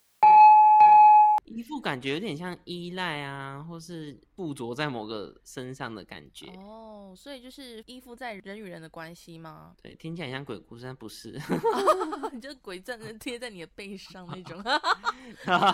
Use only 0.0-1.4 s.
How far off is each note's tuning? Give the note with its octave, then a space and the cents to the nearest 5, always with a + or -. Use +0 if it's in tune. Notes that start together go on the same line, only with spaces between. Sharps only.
G#5 +45
G#5 +35